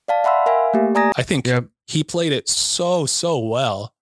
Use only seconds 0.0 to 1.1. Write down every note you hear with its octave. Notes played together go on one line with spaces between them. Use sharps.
D5 F5 A5
E5 F#5 B5 C6 E6
A#4 E5 F5 G#5
A3 A#3 G4
D5 G#5 A#5 D#6 G#6 A#6